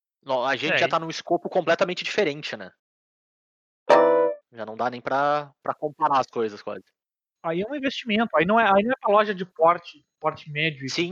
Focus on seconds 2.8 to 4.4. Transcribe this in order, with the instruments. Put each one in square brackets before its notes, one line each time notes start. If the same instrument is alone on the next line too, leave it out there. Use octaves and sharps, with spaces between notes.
[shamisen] E3 C4 D#4 [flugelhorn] B4 [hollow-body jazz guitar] D5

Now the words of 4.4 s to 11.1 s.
Já não dá nem pra, pra comparar as coisas quase. Aí é um investimento. Aí não é, aí não é pra loja de porte, porte médio e Sim.